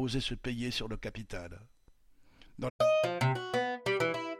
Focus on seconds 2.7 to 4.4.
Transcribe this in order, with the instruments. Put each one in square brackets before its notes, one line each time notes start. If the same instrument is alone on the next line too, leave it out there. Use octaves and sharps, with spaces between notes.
[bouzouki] D#5
F3
C3
F#4
B3
G3
E3
E4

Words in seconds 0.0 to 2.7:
oser se payer sur le capital. Dans